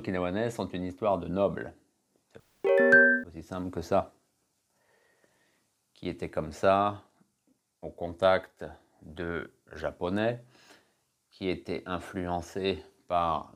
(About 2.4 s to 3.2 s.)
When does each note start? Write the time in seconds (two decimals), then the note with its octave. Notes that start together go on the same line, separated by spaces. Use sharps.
2.64 G4 A#4 C#5
2.78 B3 A6
2.92 G6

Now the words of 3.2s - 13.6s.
aussi simple que ça. Qui étaient comme ça, au contact de japonais, qui étaient influencés par